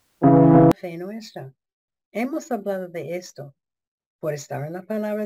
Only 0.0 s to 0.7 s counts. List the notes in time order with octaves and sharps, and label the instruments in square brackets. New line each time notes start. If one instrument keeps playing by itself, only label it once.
[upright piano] C#3 [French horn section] E3
[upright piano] C#3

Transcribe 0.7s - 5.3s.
fe nuestra? Hemos hablado de esto por estar en la palabra